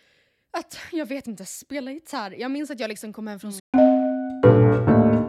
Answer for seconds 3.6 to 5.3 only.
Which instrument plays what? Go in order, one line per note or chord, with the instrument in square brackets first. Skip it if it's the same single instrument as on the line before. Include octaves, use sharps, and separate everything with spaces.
[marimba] C4 D#5 [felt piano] F#5
[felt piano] B1 G2 [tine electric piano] A#2 A4 [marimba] B4
[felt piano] D#2 A3 D4 [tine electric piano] A2 A#3 D#5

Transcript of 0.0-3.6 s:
att, jag vet inte, spela gitarr. Jag minns att jag liksom kom hem från Mm.